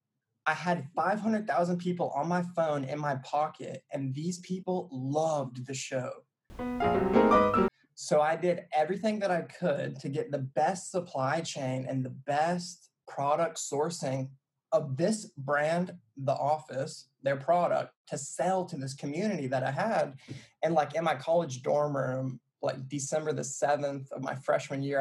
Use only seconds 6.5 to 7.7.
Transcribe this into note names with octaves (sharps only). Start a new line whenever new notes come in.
B3
A#1 G#4 F5
C2 C3 F#3
A3 A#3 C4 D#4 G#4 A#4
G#2 B4 D#5 D6
F#3 G3 A#3 E6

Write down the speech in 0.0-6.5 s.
I had 500,000 people on my phone in my pocket, and these people loved the show.